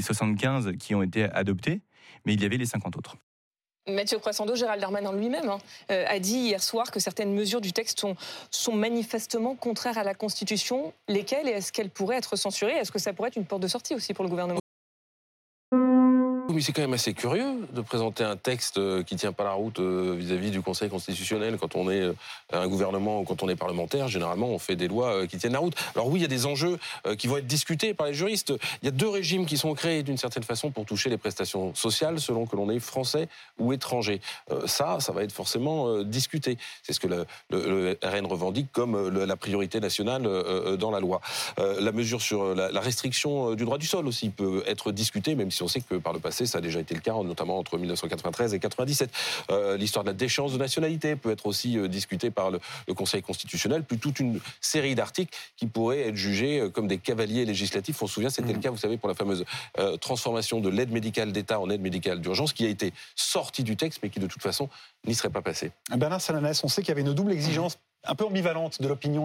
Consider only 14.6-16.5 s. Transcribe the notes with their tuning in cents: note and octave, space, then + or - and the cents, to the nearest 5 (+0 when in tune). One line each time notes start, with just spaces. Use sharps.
C4 -40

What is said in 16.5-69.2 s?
Oui, mais c'est quand même assez curieux de présenter un texte euh, qui tient pas la route euh, vis-à-vis du Conseil constitutionnel quand on est un gouvernement ou quand on est parlementaire. Généralement, on fait des lois qui tiennent la route. Alors oui, il y a des enjeux qui vont être discutés par les juristes. Il y a deux régimes qui sont créés d'une certaine façon pour toucher les prestations sociales selon que l'on est français ou étranger. Ça, ça va être forcément forcément discuté. C'est ce que le, le, RN revendique comme la priorité nationale dans la loi. La mesure sur la restriction du droit du sol aussi peut être discutée, même si on sait que par le passé, ça a déjà été le cas, notamment entre 1993 et 97. L'histoire de la déchéance de nationalité peut être aussi discutée par le, Conseil constitutionnel, puis toute une série d'articles qui pourraient être jugés comme des cavaliers législatifs. On se souvient, c'était le mmh. cas, vous savez, pour la fameuse transformation de l'aide médicale d'État en aide médicale d'urgence, qui a été sortie du texte, mais qui de toute façon n'y serait pas passée. Bernard Salanès, on sait qu'il y avait une double exigence un peu ambivalente de l'opinion